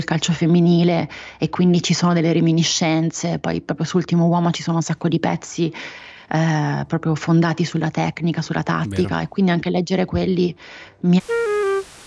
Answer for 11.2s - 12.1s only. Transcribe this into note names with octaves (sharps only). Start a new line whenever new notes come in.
A#4
G#4
G4